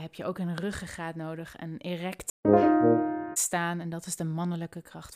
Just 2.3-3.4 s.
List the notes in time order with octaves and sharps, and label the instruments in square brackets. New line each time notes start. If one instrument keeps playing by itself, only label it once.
[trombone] G#2 [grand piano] D#4
[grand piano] F4
D#4
[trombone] A#2